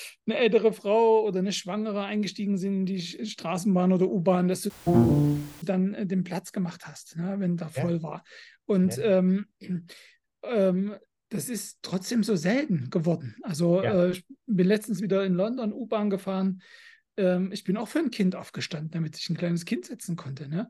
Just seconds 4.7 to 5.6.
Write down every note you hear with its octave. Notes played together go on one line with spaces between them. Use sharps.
F3
A#2
E2
D3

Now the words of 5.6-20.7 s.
dann äh, den Platz gemacht hast, ne? wenn da Ja, voll war. Und ja, ähm, ähm, das ist trotzdem so selten geworden. Also ja, äh, ich bin letztens wieder in London U-Bahn gefahren. Ähm, ich bin auch für ein Kind aufgestanden, damit ich ein kleines Kind setzen konnte, ne?